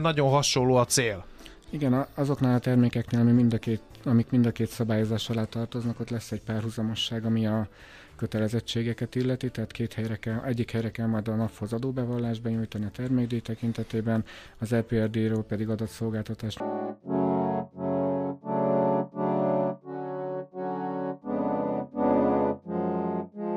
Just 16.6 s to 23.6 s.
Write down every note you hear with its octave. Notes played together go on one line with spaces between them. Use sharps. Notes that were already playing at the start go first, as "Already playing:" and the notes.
Already playing: A2 G#3 D4 F#4
F#2 C#3 F#3 A3 C#4
F#2 C#3 F#3 A3 C#4
C#3 F#3 A3 D4
C#3 F#3 A3 D4
D3 F#3 C#4 F#4
D3 F#3 C#4 F#4
F2 C#3 G#3 B3 D4
F2 C#3 G#3 B3 D4
F#2 F3 G#3
F3 G#3